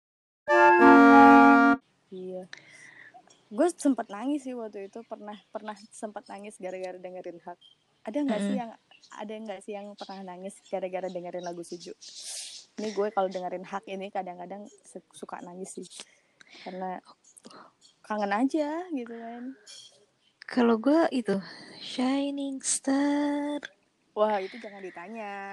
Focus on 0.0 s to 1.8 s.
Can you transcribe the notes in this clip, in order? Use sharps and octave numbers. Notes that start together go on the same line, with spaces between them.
F4 D5 A5 G#6
A#3 C#4 A#4
G#5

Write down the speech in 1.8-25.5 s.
Iya. Gue sempat nangis sih waktu itu pernah pernah sempat nangis gara-gara dengerin hak. Ada nggak sih Mm-mm. yang ada nggak sih yang pernah nangis gara-gara dengerin lagu Suju? Ini gue kalau dengerin hak ini kadang-kadang suka nangis sih karena kangen aja gitu kan. Kalau gue itu Shining Star. Wah itu jangan ditanya.